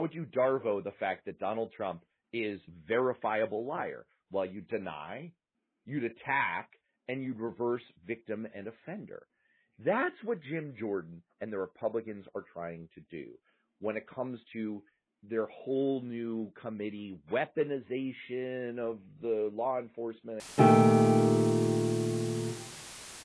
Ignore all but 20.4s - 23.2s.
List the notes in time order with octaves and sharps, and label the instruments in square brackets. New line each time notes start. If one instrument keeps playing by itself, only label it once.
[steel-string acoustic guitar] A#2 D#3 A3 G4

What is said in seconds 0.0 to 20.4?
would you Darvo the fact that Donald Trump is verifiable liar? Well, you deny, you'd attack, and you'd reverse victim and offender. That's what Jim Jordan and the Republicans are trying to do when it comes to their whole new committee weaponization of the law enforcement.